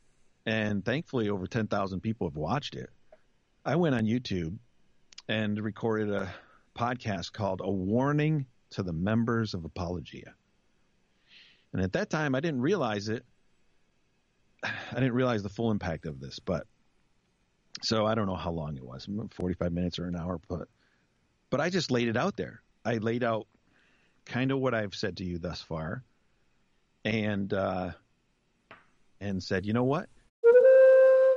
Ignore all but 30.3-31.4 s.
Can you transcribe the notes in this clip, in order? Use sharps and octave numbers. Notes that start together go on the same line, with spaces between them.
A#4
B4
C5